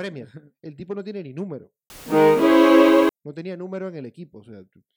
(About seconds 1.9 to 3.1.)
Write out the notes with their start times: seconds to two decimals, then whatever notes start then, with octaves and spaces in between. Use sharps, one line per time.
2.10 D#3 G#3 A#4
2.40 C#4 E4 G#4 C5 C#5